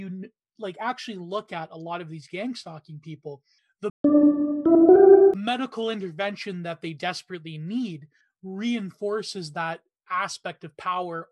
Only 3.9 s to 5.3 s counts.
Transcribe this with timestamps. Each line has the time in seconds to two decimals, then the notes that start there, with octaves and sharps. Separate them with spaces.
4.04 D4
4.66 E4
4.89 F#4
4.95 G4